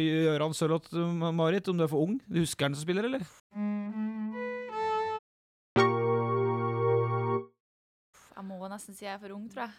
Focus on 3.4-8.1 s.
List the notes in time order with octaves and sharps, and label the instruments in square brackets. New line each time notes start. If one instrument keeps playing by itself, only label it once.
[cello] G#3
A3
B4
A4
[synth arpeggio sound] A#2 G4 A#4 C#6